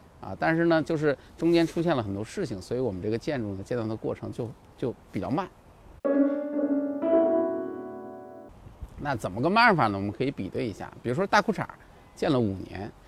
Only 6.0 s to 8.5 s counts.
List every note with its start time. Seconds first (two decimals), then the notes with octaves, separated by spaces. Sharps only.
6.05 C#4
6.13 D4
6.53 D4
6.58 C#4
7.02 E4
7.12 F#4
7.23 E4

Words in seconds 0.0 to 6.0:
啊，但是呢，就是中间出现了很多事情，所以我们这个建筑呢建造的过程就就比较慢。